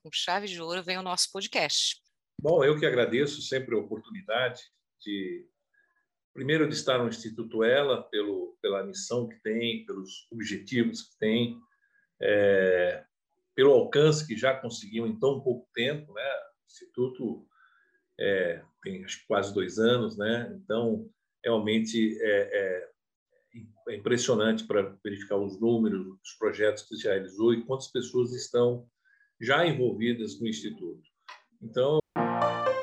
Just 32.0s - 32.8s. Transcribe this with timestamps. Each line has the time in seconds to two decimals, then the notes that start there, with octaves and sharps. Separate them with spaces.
32.16 A#1 A#2 F3
32.42 D5
32.66 C5